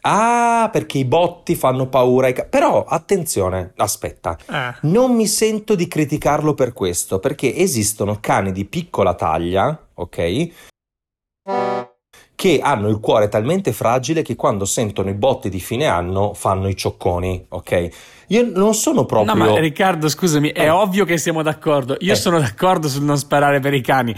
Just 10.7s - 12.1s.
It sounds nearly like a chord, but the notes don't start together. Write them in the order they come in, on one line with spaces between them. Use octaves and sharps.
G3 B3 B2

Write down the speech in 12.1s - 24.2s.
Che hanno il cuore talmente fragile che quando sentono i botti di fine anno fanno i ciocconi, ok? Io non sono proprio. No, ma Riccardo, scusami, è Eh. ovvio che siamo d'accordo. Io Eh. sono d'accordo sul non sparare per i cani.